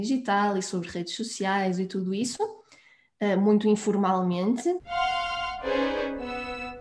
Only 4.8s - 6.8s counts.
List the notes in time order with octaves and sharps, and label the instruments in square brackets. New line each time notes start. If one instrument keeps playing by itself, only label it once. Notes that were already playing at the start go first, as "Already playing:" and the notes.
[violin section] F5 F#5 C6 F6
C#4 D#4 G#4 B4 C5 D5
B3 E6